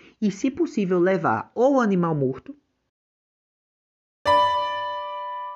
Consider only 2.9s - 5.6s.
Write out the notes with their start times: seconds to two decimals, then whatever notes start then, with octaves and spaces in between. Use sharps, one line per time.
4.26 D5 B5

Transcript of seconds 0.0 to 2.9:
e, se possível, levar ou o animal morto,